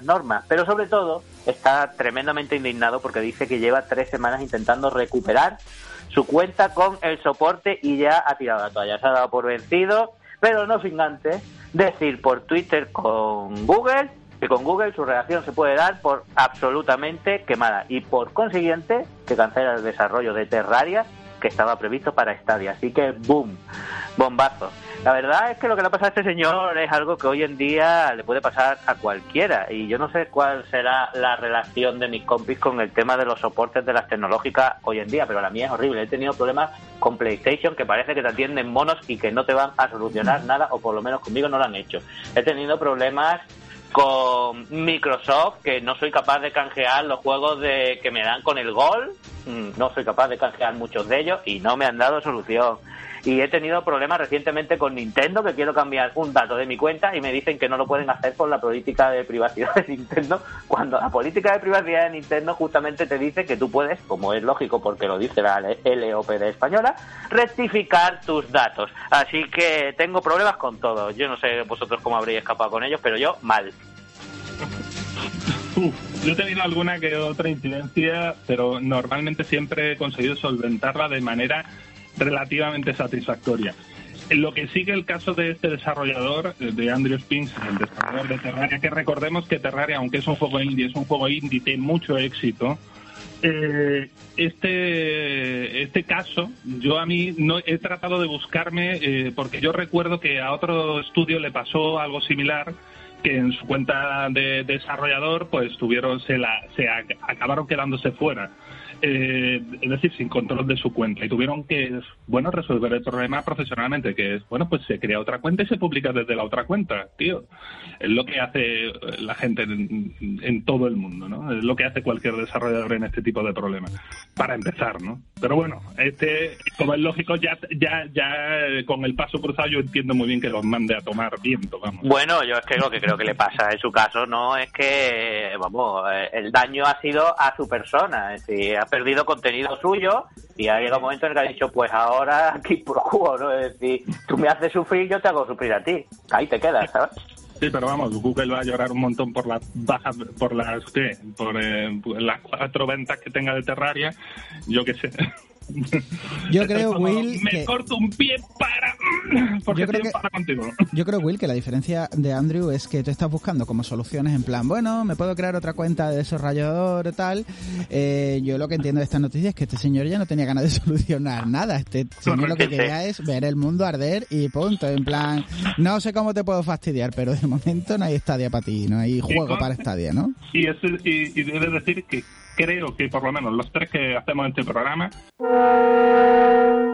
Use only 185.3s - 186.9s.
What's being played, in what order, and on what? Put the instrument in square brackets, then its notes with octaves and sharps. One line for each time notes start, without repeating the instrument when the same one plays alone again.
[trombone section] B3 A#4